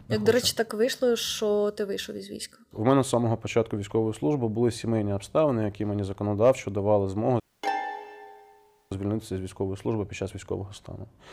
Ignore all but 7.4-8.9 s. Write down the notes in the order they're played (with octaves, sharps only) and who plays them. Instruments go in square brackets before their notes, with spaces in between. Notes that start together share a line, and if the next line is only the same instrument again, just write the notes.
[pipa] G#4 G5 A5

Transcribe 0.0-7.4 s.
Як, до речі, так вийшло, що ти вийшов із війська? У мене з самого початку військової служби були сімейні обставини, які мені законодавчо давали змогу